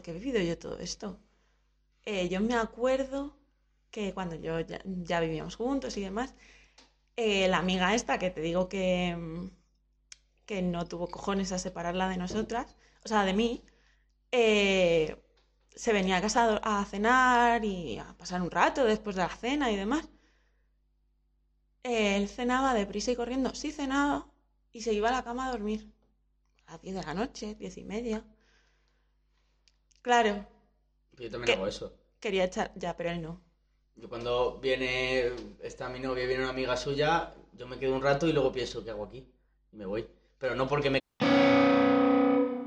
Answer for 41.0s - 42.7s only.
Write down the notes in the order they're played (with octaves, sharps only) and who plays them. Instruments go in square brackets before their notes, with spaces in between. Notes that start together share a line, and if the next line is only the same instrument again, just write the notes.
[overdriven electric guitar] B3 C#4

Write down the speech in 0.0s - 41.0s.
qué he vivido yo todo esto? Eh, yo me acuerdo que cuando yo ya, vivíamos juntos y demás, eh, la amiga esta que te digo que, mm, que no tuvo cojones a separarla de nosotras, o sea, de mí, eh, se venía a casa a cenar y a pasar un rato después de la cena y demás. Él cenaba deprisa y corriendo, sí cenaba, y se iba a la cama a dormir. A las 10 de la noche, 10 y media. Claro, Yo también hago eso. quería echar, ya, pero él no. Yo cuando viene, está mi novia, viene una amiga suya, yo me quedo un rato y luego pienso, ¿qué hago aquí? Y me voy. Pero no porque me